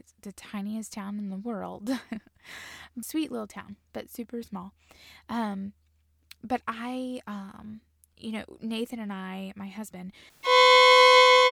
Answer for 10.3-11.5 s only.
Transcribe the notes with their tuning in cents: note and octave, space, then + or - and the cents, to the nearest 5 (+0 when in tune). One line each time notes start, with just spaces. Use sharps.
B4 +40 C#6 -30